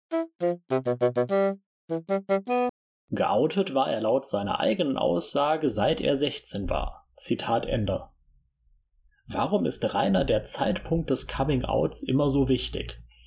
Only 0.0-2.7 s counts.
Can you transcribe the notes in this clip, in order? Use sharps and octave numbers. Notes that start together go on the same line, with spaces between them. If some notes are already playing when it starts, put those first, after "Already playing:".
E4
F3
C3
B2
B2
B2
G3
E3
G3
G3
B3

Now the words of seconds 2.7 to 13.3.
Geoutet war er laut seiner eigenen Aussage, seit er 16 war. Zitat Ende. Warum ist Rainer der Zeitpunkt des Coming-Outs immer so wichtig?